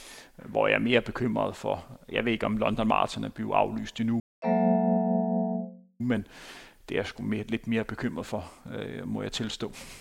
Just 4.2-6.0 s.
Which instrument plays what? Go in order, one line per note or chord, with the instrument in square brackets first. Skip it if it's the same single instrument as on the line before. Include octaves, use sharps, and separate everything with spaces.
[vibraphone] F#3 G#3 A#3 A4 C5 E5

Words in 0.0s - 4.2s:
Hvor jeg er mere bekymret for, jeg ved ikke om London Marathon er blevet aflyst endnu,